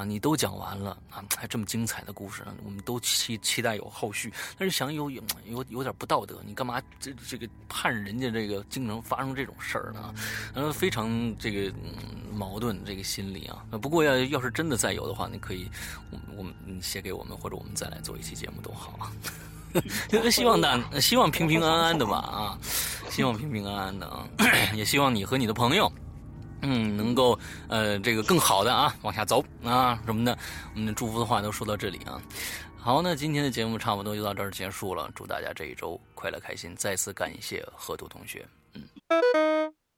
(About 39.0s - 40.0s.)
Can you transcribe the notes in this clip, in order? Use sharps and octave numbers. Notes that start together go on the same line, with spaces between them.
E4
B4
D#4